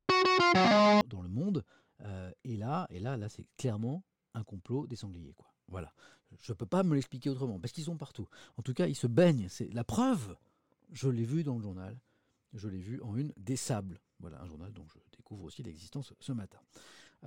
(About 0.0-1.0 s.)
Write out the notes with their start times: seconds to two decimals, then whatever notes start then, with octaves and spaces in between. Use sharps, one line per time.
0.10 F#4
0.25 F#4
0.40 F4
0.55 F#3
0.64 A#3
0.71 G#3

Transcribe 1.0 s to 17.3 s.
le monde. Euh, et là, et là, là c'est clairement un complot des sangliers quoi. Voilà. Je peux pas me l'expliquer autrement parce qu'ils sont partout. En tout cas, ils se baignent. C'est la preuve. Je l'ai vu dans le journal. Je l'ai vu en une des sables. Voilà un journal dont je découvre aussi l'existence ce matin.